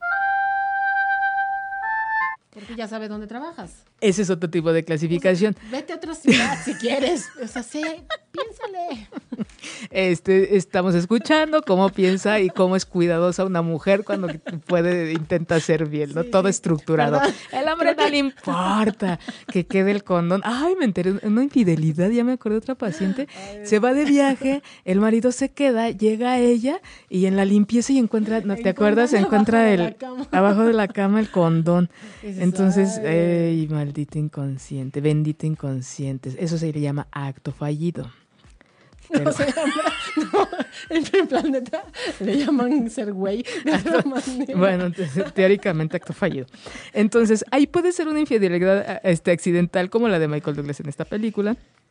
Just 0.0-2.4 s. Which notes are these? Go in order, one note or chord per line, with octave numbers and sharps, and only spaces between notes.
F5
G5
G5
A5
A5
C6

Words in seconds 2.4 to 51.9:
Porque ya sabes dónde trabajas. ese es otro tipo de clasificación. Vete a otra ciudad si quieres. O sea, sé, piénsale. Este, estamos escuchando cómo piensa y cómo es cuidadosa una mujer cuando puede intenta ser bien, ¿no? Sí, Todo estructurado. Perdón. El hombre no le importa que quede el condón. Ay, me enteré de una infidelidad, ya me acordé de otra paciente. Se va de viaje, el marido se queda, llega ella y en la limpieza y encuentra, ¿no te acuerdas? Encuentra abajo de el cama. abajo de la cama el condón. Entonces, ey, maldito inconsciente, bendito inconsciente. Eso se le llama acto fallido. Pero- No se llama, no, en el planeta le llaman ser güey de otra manera. Bueno, teóricamente acto fallido. Entonces, ahí puede ser una infidelidad este, accidental como la de Michael Douglas en esta película.